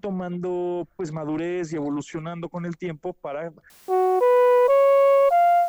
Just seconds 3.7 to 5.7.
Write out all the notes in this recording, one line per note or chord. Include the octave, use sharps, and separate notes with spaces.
F#4
B4
C#5
F5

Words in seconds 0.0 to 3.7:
tomando pues madurez y evolucionando con el tiempo para